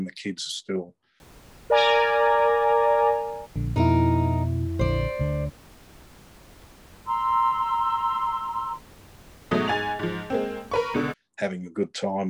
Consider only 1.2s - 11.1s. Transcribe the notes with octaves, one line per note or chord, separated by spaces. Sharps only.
A#4 D5 G#5 A#5
A#1 D3
F2 B2 D#4 E4 A#4
A#1 D3 C5 D5
D2 D3
A#5 C6 E6
G#2 B2 F#3 A3 D#6
G#2 G#5 A6 F7
G#2 F3
G#3 A#3 C4
A#4 B4 C#6
C#2 B2 D3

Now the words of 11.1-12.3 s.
having a good time.